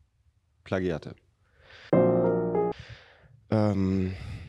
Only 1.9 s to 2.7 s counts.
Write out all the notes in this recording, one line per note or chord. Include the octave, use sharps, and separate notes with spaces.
A#1 A#2 F#3 C4 C5
A#4
G#4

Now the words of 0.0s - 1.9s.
Plagiate.